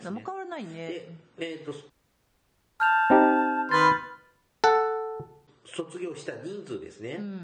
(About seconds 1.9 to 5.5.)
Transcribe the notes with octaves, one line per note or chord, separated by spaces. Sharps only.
A5 F6 G6 F7
C4 D#4 G4
D#3 B4 B5 C6 F6 A6
A4 F#5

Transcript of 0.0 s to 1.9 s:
何も変わらないねで、えっ、と、